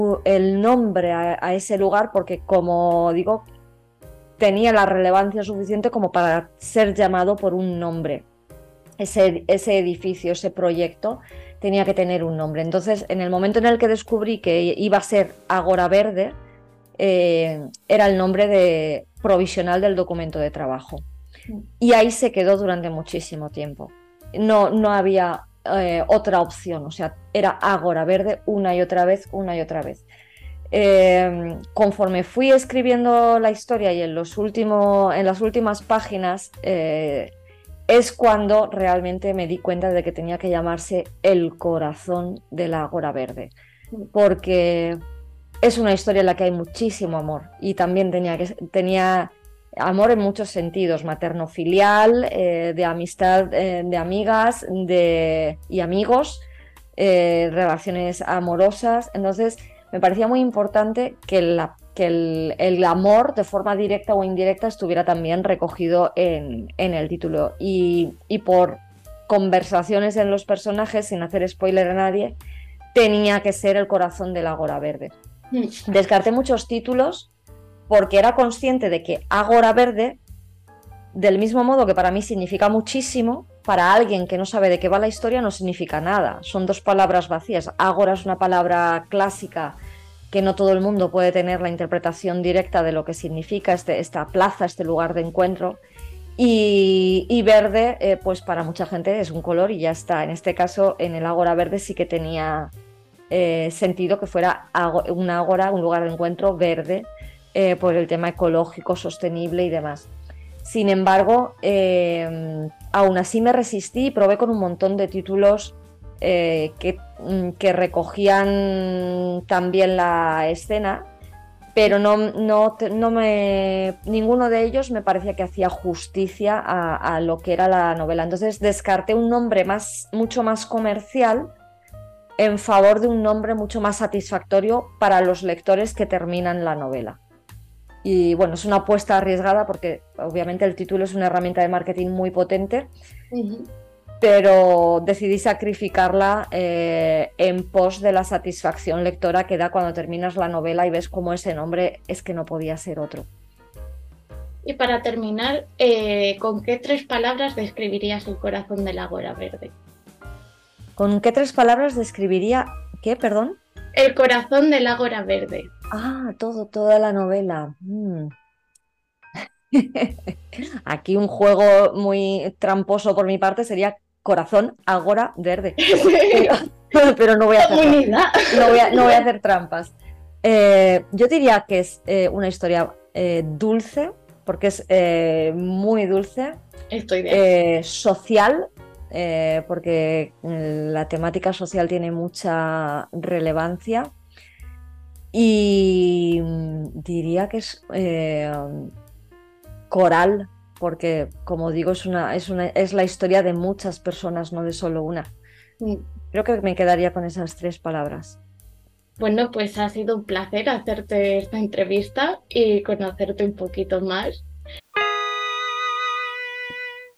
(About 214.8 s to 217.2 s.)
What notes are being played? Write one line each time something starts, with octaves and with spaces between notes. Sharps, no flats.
G#4 B4 F5 D#6